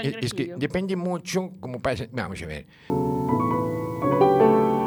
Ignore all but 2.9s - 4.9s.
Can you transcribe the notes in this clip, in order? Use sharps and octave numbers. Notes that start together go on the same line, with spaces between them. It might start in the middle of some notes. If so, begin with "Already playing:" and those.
Already playing: E1 D2 C#3 F#3 A4
B1 A2 E3 B5
C#6
B4 B5
D2 C#3 F#3 C#5 C#6
B4 B5
G4 G5
A3 A4